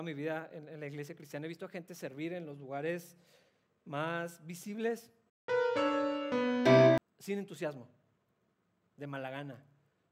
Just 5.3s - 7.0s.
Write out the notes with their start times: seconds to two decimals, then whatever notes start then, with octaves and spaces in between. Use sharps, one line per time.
5.48 A#4 B4
5.76 D4 C#5 E6
6.32 B3
6.65 C3 G3 E4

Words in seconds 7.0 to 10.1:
sin entusiasmo, de mala gana,